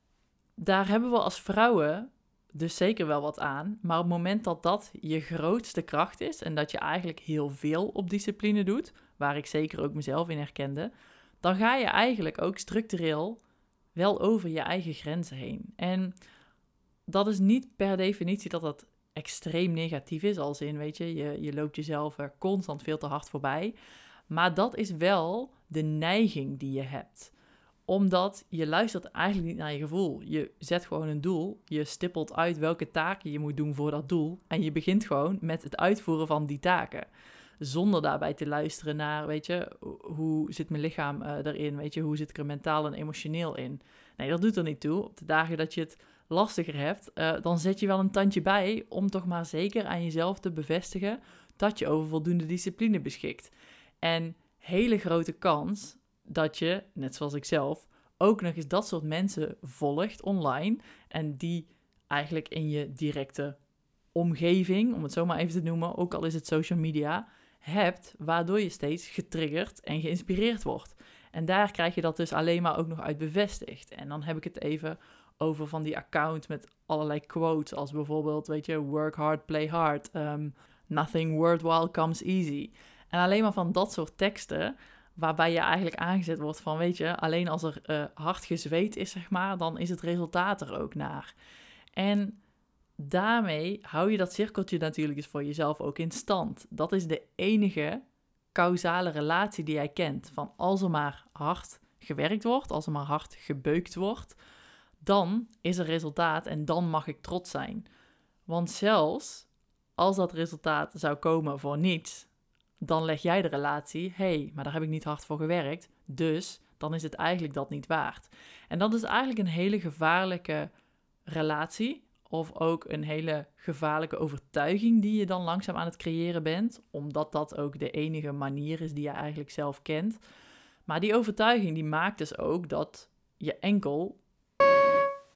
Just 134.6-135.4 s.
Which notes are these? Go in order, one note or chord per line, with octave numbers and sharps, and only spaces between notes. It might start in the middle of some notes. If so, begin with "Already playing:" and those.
Already playing: C#5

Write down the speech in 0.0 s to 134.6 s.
daar hebben we als vrouwen dus zeker wel wat aan. Maar op het moment dat dat je grootste kracht is en dat je eigenlijk heel veel op discipline doet, waar ik zeker ook mezelf in herkende, dan ga je eigenlijk ook structureel wel over je eigen grenzen heen. En dat is niet per definitie dat dat extreem negatief is, als in, weet je, je, je loopt jezelf constant veel te hard voorbij. Maar dat is wel de neiging die je hebt omdat je luistert eigenlijk niet naar je gevoel. Je zet gewoon een doel. Je stippelt uit welke taken je moet doen voor dat doel. En je begint gewoon met het uitvoeren van die taken. Zonder daarbij te luisteren naar, weet je, hoe zit mijn lichaam uh, erin? Weet je, hoe zit ik er mentaal en emotioneel in? Nee, dat doet er niet toe. Op de dagen dat je het lastiger hebt, uh, dan zet je wel een tandje bij om toch maar zeker aan jezelf te bevestigen dat je over voldoende discipline beschikt. En hele grote kans dat je, net zoals ik zelf, ook nog eens dat soort mensen volgt online en die eigenlijk in je directe omgeving, om het zo maar even te noemen, ook al is het social media, hebt, waardoor je steeds getriggerd en geïnspireerd wordt. En daar krijg je dat dus alleen maar ook nog uit bevestigd. En dan heb ik het even over van die account met allerlei quotes, als bijvoorbeeld, weet je, work hard, play hard, um, nothing worthwhile comes easy. En alleen maar van dat soort teksten, waarbij je eigenlijk aangezet wordt van, weet je, alleen als er uh, hard gezweet is, zeg maar, dan is het resultaat er ook naar. En daarmee hou je dat cirkeltje natuurlijk eens voor jezelf ook in stand. Dat is de enige causale relatie die jij kent. Van als er maar hard gewerkt wordt, als er maar hard gebeukt wordt, dan is er resultaat en dan mag ik trots zijn. Want zelfs als dat resultaat zou komen voor niets, dan leg jij de relatie, hey, maar daar heb ik niet hard voor gewerkt, dus dan is het eigenlijk dat niet waard. En dat is eigenlijk een hele gevaarlijke relatie, of ook een hele gevaarlijke overtuiging die je dan langzaam aan het creëren bent, omdat dat ook de enige manier is die je eigenlijk zelf kent. Maar die overtuiging die maakt dus ook dat je enkel